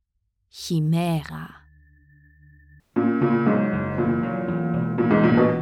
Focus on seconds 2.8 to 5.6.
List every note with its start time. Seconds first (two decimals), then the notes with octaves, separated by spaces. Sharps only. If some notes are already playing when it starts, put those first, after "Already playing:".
2.96 A#2 C#4
3.21 A#2 C#3
3.47 G#2 F#3
3.73 F#1
3.98 E2 A#2
4.23 F#3
4.47 E2
4.73 E1
4.98 A#2 E3
5.11 G#2
5.23 E1 A#2
5.37 B2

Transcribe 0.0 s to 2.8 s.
Chimera.